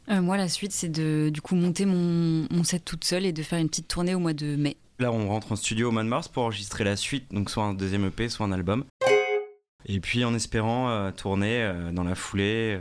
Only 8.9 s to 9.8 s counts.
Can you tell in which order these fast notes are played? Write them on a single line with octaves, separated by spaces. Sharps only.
C5 G5 F#5 G#4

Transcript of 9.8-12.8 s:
Et puis en espérant euh, tourner euh, dans la foulée.